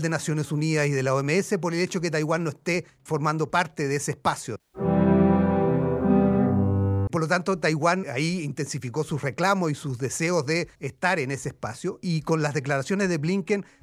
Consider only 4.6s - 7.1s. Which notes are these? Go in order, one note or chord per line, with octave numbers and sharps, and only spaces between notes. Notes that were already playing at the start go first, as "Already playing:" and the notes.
F2 C3 E3 G3
E2 C3
G3 B3
G2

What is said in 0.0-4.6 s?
de Naciones Unidas y de la OMS por el hecho que Taiwán no esté formando parte de ese espacio.